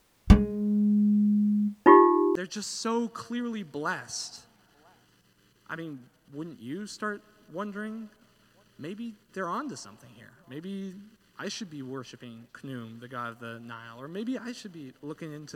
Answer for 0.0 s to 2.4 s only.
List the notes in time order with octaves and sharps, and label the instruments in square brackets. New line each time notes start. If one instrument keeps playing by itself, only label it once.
[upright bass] G#3
[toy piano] D#4 F4 G4